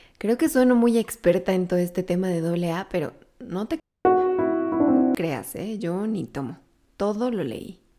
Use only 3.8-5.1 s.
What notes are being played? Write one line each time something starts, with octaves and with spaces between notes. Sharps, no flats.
F#4
E4
E4
D4
C4
D4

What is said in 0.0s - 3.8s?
creo que sueno muy experta en todo este tema de doble A, pero no te